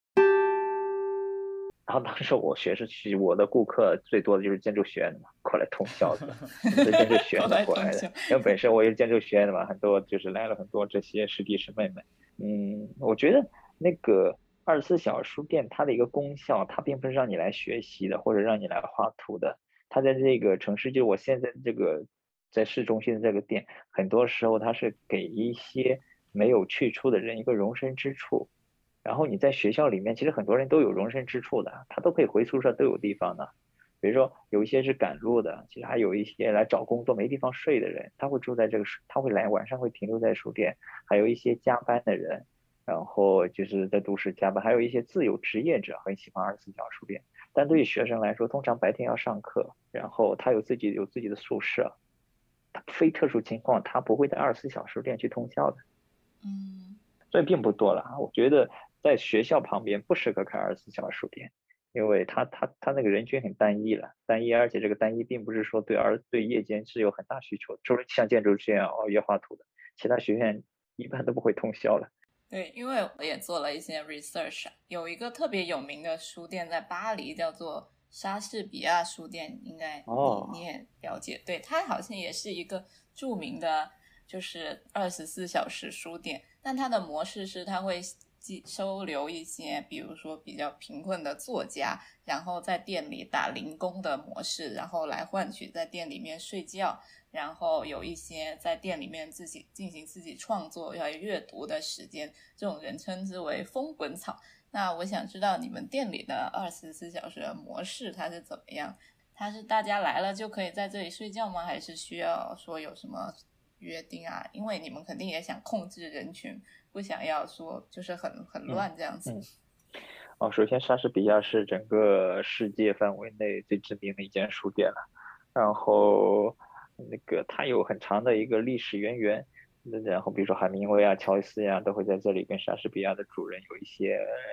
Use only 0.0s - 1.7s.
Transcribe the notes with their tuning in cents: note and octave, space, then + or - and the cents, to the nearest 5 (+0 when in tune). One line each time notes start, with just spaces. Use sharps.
G4 +0 A5 +0